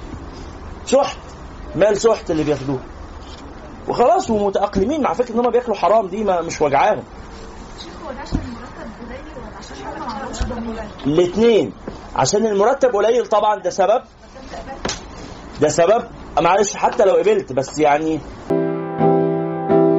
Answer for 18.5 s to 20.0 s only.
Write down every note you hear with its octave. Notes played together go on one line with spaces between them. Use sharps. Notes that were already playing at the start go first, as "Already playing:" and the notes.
Already playing: E3 G3 C4 E4 G4
E3 G3 C4 E4 G4
E3 G3 C4 E4 G4